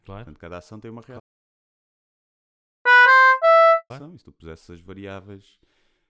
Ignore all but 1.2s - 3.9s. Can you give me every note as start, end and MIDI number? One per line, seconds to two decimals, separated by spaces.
2.86 3.04 71
3.07 3.32 72
3.43 3.72 76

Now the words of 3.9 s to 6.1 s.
reação. E se tu pusesses as variáveis